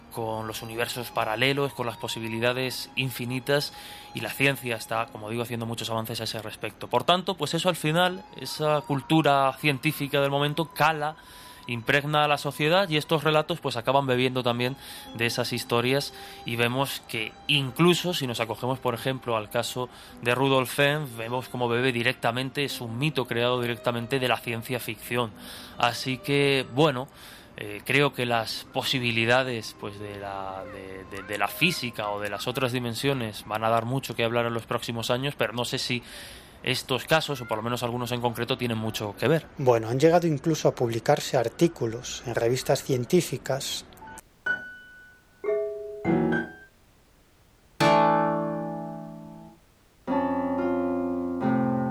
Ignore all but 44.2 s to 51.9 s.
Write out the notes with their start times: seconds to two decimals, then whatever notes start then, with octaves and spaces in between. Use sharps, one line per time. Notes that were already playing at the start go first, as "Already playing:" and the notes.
44.46 F#6
45.44 G4 G#4 E5
46.05 D#2 E3 F#3 F#5
46.32 G6
47.80 E3 A3 D4
50.07 F2 C#4 A5
50.58 F4
51.40 A2 C3 A3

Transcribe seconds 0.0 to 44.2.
con los universos paralelos, con las posibilidades infinitas y la ciencia está, como digo, haciendo muchos avances a ese respecto. Por tanto, pues eso al final, esa cultura científica del momento cala impregna a la sociedad y estos relatos pues acaban bebiendo también de esas historias y vemos que incluso si nos acogemos por ejemplo al caso de Rudolf Fenn vemos como bebe directamente es un mito creado directamente de la ciencia ficción así que bueno eh, creo que las posibilidades pues de la, de, la física o de las otras dimensiones van a dar mucho que hablar en los próximos años, pero no sé si estos casos, o por lo menos algunos en concreto, tienen mucho que ver. Bueno, han llegado incluso a publicarse artículos en revistas científicas